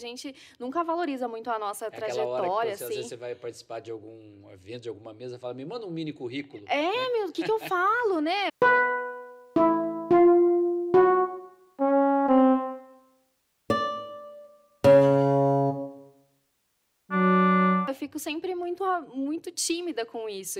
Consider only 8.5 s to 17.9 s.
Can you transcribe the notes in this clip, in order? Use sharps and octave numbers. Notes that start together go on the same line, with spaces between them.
B4
E4
F4
F#4
C#4
C4
D5
C#3
F#3 D4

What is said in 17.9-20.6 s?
Eu fico sempre muito, muito tímida com isso.